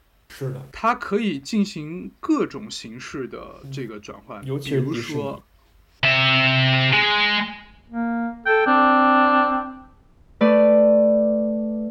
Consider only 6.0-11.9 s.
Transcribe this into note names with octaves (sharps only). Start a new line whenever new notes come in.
C3 E5
G#3
A#3
A4 G5
C4 D4
A3 B4 D5